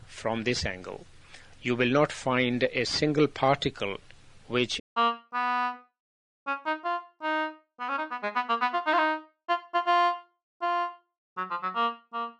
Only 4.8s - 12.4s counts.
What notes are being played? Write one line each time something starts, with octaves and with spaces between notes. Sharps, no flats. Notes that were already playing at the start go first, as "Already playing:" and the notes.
A#3
B3
C#4
D#4
F4
D#4
B3
C#4
D#4
B3
G#3
B3
A#3
B3
F4
D#4
F4
D#4
F4
F4
F4
F4
F#3
F3
F#3
A#3
A#3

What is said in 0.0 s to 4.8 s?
from this angle, you will not find a single particle which